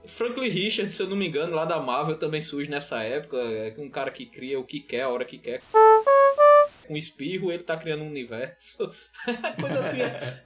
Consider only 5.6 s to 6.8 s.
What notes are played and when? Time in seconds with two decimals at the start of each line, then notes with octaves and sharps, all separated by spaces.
5.75 A4
6.07 C#5
6.39 D5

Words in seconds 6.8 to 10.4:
Com espirro, ele tá criando um universo. coisa assim,